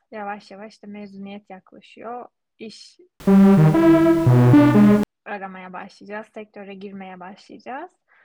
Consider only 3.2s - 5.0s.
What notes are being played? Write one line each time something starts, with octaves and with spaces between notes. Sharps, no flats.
G3
D#3
E4
B2
D4
G#3